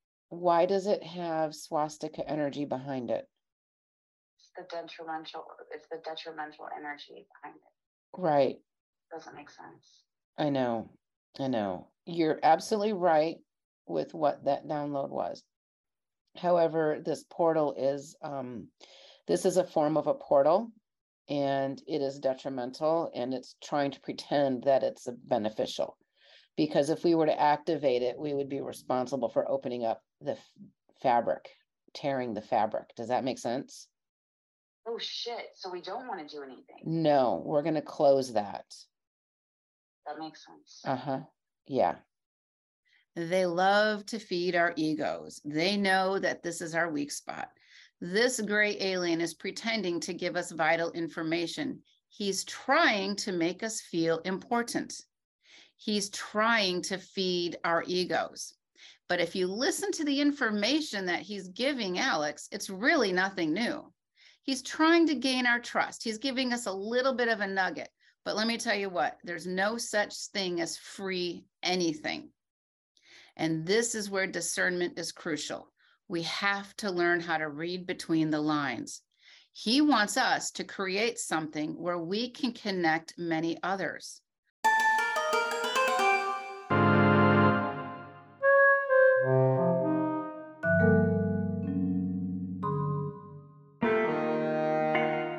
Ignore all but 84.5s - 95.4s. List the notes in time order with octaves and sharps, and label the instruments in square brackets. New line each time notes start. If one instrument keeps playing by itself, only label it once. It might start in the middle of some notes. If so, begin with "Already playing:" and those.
[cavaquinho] A5
A5
A#4
D#5
A#4
G#5
B4
C5
F#5
G4
[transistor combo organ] G#2 D3 C4 F4
[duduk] C#5
C5
C3
F3
D#4
[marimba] G2 D3 F3 E5 D6 F#6
G3 A#3 A4 A#4 F#5 G#5
F#3 C4 C#4
D3 G#4 B5 C6 D#6
[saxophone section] A3 [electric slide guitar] A#3 F4 G4
[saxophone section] D#3
[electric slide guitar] F4 F5 F#5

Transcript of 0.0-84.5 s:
why does it have swastika energy behind it? It's the detrimental it's the detrimental energy behind it. Right. Doesn't make sense. I know. I know. You're absolutely right with what that download was. However, this portal is um this is a form of a portal and it is detrimental and it's trying to pretend that it's beneficial because if we were to activate it, we would be responsible for opening up the f- fabric, tearing the fabric. Does that make sense? Oh shit. So we don't want to do anything. No, we're going to close that. That makes sense. Uh huh. Yeah. They love to feed our egos. They know that this is our weak spot. This gray alien is pretending to give us vital information. He's trying to make us feel important he's trying to feed our egos. But if you listen to the information that he's giving Alex, it's really nothing new. He's trying to gain our trust. He's giving us a little bit of a nugget. But let me tell you what, there's no such thing as free anything. And this is where discernment is crucial. We have to learn how to read between the lines. He wants us to create something where we can connect many others.